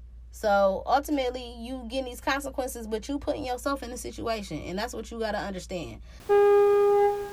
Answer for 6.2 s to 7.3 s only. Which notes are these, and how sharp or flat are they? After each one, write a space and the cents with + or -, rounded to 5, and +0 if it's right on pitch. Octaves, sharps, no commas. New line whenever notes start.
G#4 -35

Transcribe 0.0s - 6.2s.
So ultimately, you getting these consequences, but you putting yourself in the situation, and that's what you got to understand.